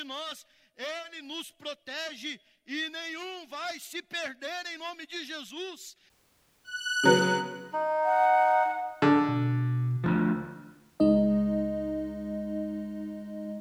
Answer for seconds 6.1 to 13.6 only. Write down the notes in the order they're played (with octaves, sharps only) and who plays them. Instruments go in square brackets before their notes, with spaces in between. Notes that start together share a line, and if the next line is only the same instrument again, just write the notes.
[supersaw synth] F#6
[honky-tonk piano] C#3 F#3 B3
[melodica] D#4
[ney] F#5
[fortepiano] D3
[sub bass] B2
[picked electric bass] D2 F3
[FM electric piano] C#2 G#3 D#4 D#5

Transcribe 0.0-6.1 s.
nós, Ele nos protege e nenhum vai se perder em nome de Jesus,